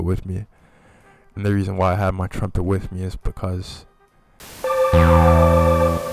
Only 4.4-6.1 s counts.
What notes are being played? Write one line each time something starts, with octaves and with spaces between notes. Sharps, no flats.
C5 A5 D6
E2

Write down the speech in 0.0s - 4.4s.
with me. And the reason why I had my trumpet with me is because